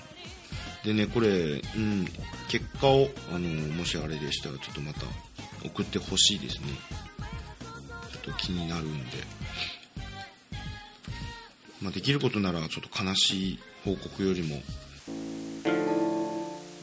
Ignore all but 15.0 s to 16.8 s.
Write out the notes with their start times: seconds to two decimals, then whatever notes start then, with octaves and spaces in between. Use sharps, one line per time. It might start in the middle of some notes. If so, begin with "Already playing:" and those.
15.07 A1
15.65 A2 D3 F3 D#4 E4 A4 F5
15.87 D5 A5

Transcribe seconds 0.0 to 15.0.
うん、でね、これ、うん、結果を、あの、もしあれでしたらちょっとまた送ってほしいですね。ちょっと気になるんで。まあ、できることならちょっと悲しい報告よりも